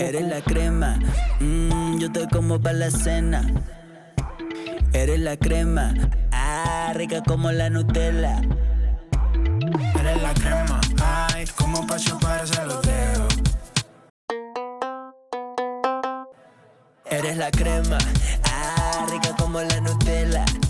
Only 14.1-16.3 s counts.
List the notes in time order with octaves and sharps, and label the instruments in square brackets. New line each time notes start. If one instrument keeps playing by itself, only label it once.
[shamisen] A#3
B3
C4
B3
B3
C4
C4